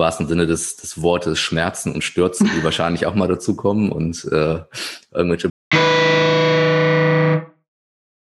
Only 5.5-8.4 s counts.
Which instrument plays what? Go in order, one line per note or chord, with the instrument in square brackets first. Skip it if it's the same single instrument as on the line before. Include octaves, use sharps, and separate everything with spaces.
[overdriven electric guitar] D#3 B4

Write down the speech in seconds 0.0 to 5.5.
wahrsten Sinne des, des Wortes Schmerzen und Stürzen, die wahrscheinlich auch mal dazu kommen und äh, irgendwelche